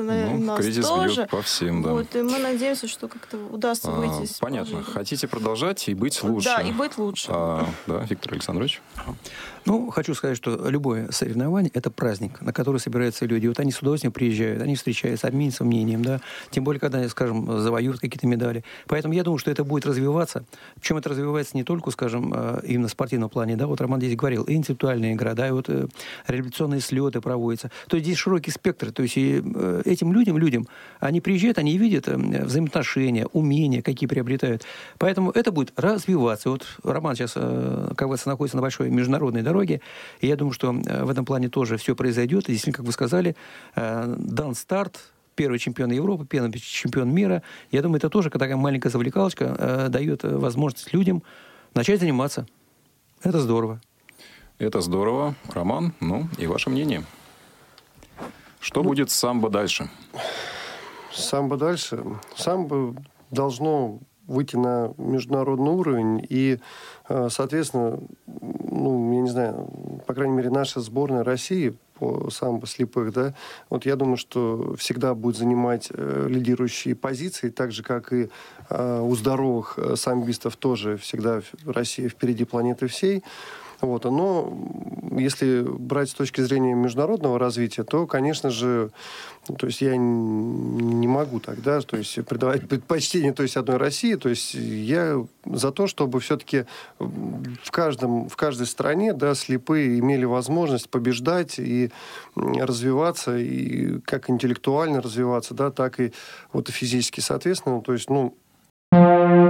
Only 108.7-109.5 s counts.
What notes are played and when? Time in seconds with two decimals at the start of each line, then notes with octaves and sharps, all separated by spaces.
108.92 F3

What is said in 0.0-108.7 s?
наверное, Ну, нас кризис тоже. бьет по всем, да. Вот, и мы надеемся, что как-то удастся А, выйти Понятно. положения. Хотите продолжать и быть лучше? Да, и быть лучше. А, да, Виктор Александрович? Ну, хочу сказать, что любое соревнование– это праздник, на который собираются люди. Вот они с удовольствием приезжают, они встречаются, обмениваются мнением, да. Тем более, когда, скажем, завоюют какие-то медали. Поэтому я думаю, что это будет развиваться. Причем это развивается не только, скажем, э, именно в спортивном плане, да. Вот Роман здесь говорил, и интеллектуальная игра, да, и вот э, реабилитационные слеты проводятся. То есть здесь широкий спектр. То есть и, э, этим людям, людям, они приезжают, они видят взаимоотношения, умения, какие приобретают. Поэтому это будет развиваться. Вот Роман сейчас, как бы, находится на большой международной дороге, и я думаю, что в этом плане тоже все произойдет. И действительно, как вы сказали, дан старт, первый чемпион Европы, первый чемпион мира. Я думаю, это тоже такая маленькая завлекалочка э, дает э, возможность людям начать заниматься. Это здорово. Это здорово. Роман, ну и ваше мнение? Что будет с самбо дальше? Самбо дальше. Самбо должно выйти на международный уровень и, э, соответственно, ну, я не знаю, по крайней мере, наша сборная России по самбо слепых, да, вот я думаю, что всегда будет занимать э, лидирующие позиции, так же, как и э, у здоровых э, самбистов тоже всегда Россия впереди планеты всей. Вот, но если брать с точки зрения международного развития, то, конечно же, то есть я не могу тогда, то есть придавать предпочтение то есть одной России, то есть я за то, чтобы все-таки в каждом в каждой стране, да, слепые имели возможность побеждать и развиваться и как интеллектуально развиваться, да, так и вот физически, соответственно, то есть, ну